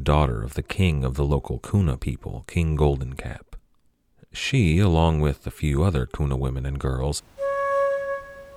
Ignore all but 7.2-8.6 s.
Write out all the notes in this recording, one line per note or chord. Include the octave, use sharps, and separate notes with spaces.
C#5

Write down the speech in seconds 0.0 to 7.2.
daughter of the king of the local Kuna people, King Golden Cap. She, along with a few other Kuna women and girls,